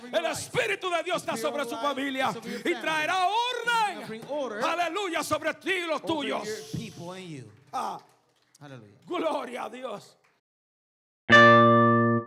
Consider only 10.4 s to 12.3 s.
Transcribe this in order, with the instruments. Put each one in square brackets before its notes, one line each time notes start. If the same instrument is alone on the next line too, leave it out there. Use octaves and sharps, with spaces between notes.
[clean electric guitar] A#2 D5